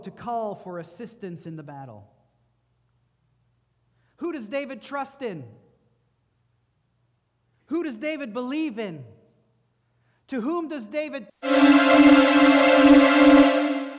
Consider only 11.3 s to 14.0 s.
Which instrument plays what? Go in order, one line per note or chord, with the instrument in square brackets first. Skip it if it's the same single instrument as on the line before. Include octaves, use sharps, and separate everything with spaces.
[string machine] C#4 D4 C5 E5 F5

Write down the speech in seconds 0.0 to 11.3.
to call for assistance in the battle. Who does David trust in? Who does David believe in? To whom does David